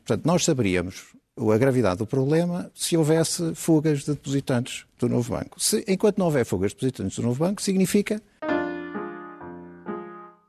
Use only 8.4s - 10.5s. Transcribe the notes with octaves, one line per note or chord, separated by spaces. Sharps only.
D#4
F2 D4 F4
F3 G#3
F2
F3 G#3